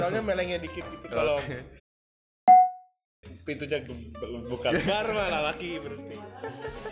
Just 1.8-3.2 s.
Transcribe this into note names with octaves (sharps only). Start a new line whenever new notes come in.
F#5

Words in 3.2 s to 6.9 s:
pintunya ge- bukan bar malah laki berarti.